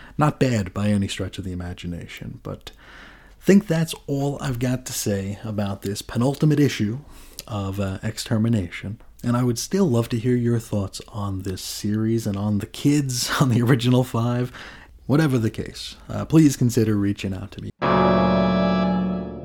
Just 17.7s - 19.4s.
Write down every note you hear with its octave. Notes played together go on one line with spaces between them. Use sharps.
D2 A#2 C#3 F#3 D5 E5 G#5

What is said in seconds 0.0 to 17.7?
not bad by any stretch of the imagination. But I think that's all I've got to say about this penultimate issue of uh, Extermination. And I would still love to hear your thoughts on this series and on the kids, on the original five. Whatever the case, uh, please consider reaching out to me.